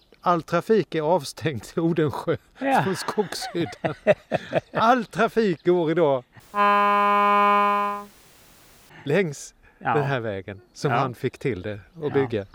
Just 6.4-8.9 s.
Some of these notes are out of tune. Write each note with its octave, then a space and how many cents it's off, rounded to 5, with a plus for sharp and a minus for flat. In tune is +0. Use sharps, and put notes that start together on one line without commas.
G#3 -30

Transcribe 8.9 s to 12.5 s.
längs ja. den här vägen som ja. han fick till det att bygga.